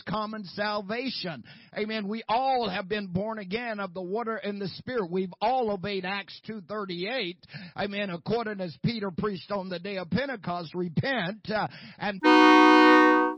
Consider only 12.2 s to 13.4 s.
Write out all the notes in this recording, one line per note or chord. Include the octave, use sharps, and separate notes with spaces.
B3 D#4 F#4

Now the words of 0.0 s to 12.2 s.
common salvation. Amen. We all have been born again of the water and the spirit. We've all obeyed Acts 2.38. Amen. According as Peter preached on the day of Pentecost, repent uh, and